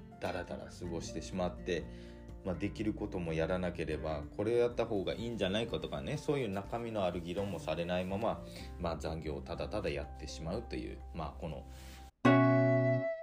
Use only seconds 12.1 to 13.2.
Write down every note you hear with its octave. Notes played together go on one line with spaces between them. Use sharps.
B2 C#4 F#4 C#5 E5